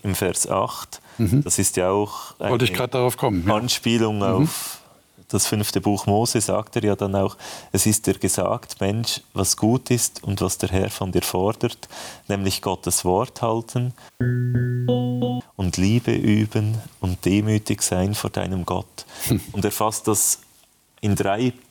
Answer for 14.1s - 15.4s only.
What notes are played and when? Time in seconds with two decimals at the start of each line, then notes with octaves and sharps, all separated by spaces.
14.21 B2
14.55 B2
14.88 B3
15.22 B3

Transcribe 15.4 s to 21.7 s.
und Liebe üben und demütig sein vor deinem Gott. Hm. Und er fasst das in drei